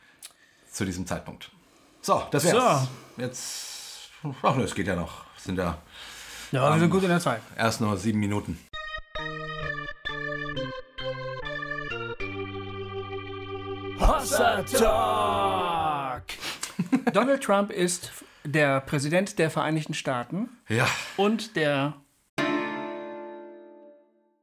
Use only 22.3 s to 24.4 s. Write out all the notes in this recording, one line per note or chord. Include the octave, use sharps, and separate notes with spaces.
A3 D4 D#4 F4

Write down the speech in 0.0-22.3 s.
zu diesem Zeitpunkt. So, das wär's. Jetzt, ach, es geht ja noch. Sind ja Ja, wir sind gut in der Zeit. erst nur sieben Minuten. Hossa Talk! Donald Trump ist der Präsident der Vereinigten Staaten Ja, und der